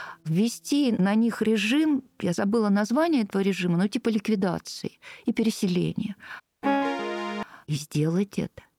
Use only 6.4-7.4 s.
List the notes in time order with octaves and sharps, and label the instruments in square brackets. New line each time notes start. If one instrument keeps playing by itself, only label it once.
[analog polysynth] G#3 [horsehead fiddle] C#4
[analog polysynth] F4 A#4
G#3
F4 A#4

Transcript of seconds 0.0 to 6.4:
Ввести на них режим, я забыла название этого режима, но типа ликвидации и переселения.